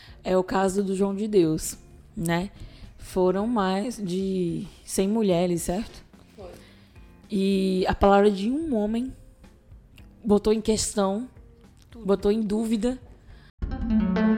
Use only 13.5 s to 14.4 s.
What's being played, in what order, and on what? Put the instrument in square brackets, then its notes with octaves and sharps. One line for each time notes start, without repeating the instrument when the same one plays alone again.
[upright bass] C#4
C4
A#3
A3
F#3
A3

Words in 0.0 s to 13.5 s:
é o caso do João de Deus, né? Foram mais de 100 mulheres, certo? Foi. E a palavra de um homem botou em questão tudo. botou em dúvida